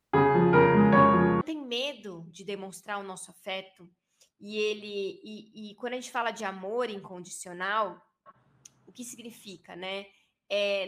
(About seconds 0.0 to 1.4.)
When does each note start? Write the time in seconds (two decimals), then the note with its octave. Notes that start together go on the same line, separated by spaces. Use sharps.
0.13 C#3 G#4
0.34 F3
0.53 C#3 A#4
0.74 G#3
0.92 C#3 C#5
1.13 F3